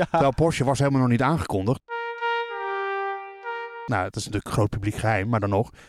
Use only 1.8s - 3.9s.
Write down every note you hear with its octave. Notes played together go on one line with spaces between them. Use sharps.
A#4
A#4
G4
A#4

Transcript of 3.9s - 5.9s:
Nou, het is natuurlijk groot publiek geheim, maar dan nog.